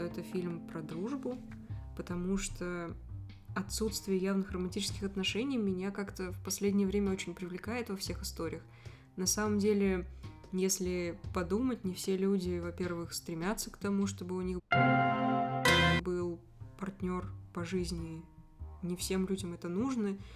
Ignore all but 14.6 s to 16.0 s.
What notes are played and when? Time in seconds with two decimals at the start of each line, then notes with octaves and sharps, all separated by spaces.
14.72 C3 A3 C4 F5
15.65 E2 F4 B4 C5